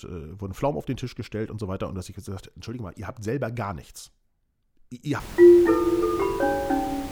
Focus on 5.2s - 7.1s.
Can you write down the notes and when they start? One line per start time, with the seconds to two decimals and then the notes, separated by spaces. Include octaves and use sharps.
5.38 F4
5.65 D#4 E4 A4 B4
6.02 A4
6.19 G4 B5
6.40 D4 C#5
6.70 C#4 D#4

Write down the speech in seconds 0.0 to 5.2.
äh, wurden Pflaumen auf den Tisch gestellt und so weiter. Und dass ich gesagt entschuldige mal, ihr habt selber gar nichts. Ihr